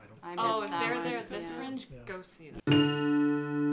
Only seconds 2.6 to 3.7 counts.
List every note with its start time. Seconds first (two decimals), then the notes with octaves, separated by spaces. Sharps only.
2.67 D3 F7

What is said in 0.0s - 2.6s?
I don't. I Oh, if they're there at this yeah. Fringe, Yeah. go see them.